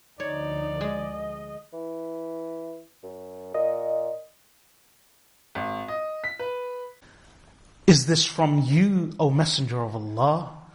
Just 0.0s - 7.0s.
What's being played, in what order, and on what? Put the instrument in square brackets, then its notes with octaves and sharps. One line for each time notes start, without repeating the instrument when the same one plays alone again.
[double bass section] D2 D3 F3 [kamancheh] D#4 [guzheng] C#5 [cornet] D5
[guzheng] G#3 [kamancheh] D#5
[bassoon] E3
F#2
[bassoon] A#2 [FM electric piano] D#5
[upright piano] G#1
D#5
B6
B4